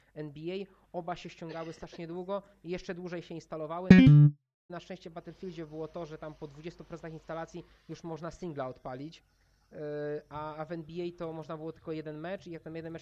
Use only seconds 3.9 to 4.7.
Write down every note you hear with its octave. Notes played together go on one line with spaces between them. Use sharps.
F#3
C4
D3